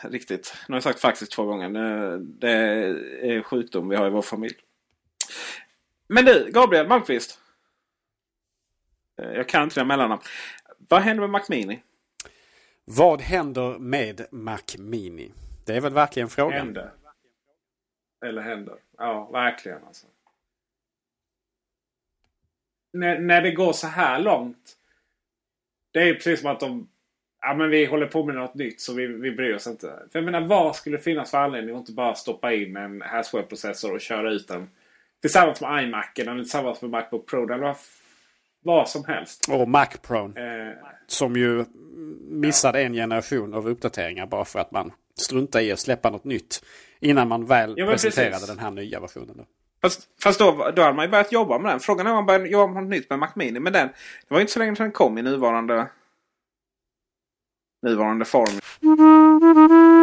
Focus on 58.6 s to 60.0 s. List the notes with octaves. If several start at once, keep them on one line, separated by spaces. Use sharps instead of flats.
D#4
D#4
E4
D#4
E4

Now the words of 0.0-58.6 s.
Riktigt. Nu har jag sagt faktiskt två gånger. Det är sjukdom vi har i vår familj. Men du, Gabriel Malmqvist. Eh, jag kan inte det mellannamn. Vad händer med Mac Mini? Vad händer med Mac Mini? Det är väl verkligen frågan. Händer. Eller händer. Ja, verkligen alltså. När, när det går så här långt. Det är precis som att de ja, men vi håller på med något nytt så vi, vi bryr oss inte. För jag menar vad skulle det finnas för anledning att inte bara stoppa in en Haswell-processor och köra ut den tillsammans med iMacen eller tillsammans med Macbook Pro. Eller vad, vad som helst. Och Mac Pro. Eh, som ju missade ja. en generation av uppdateringar bara för att man struntade i att släppa något nytt. Innan man väl ja, presenterade precis. den här nya versionen. Då. Fast, fast då, då hade man ju börjat jobba med den. Frågan är om man började jobba med något nytt med Mac Mini. Men den, det var ju inte så länge sedan den kom i nuvarande nuvarande form.